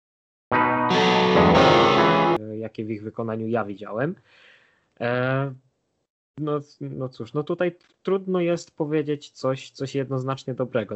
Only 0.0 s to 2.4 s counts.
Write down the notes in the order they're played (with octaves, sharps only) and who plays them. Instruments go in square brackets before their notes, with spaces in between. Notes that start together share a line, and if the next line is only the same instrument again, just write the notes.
[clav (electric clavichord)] B2 D#4 B4
[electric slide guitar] F#3 A4
[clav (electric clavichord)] E2 G2 G#3
[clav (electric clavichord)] C3 D#3 [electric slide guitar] F4 G#4 C#5
[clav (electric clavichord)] E3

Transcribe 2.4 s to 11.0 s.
jakie w ich wykonaniu ja widziałem. No, no cóż, no tutaj trudno jest powiedzieć coś, coś jednoznacznie dobrego.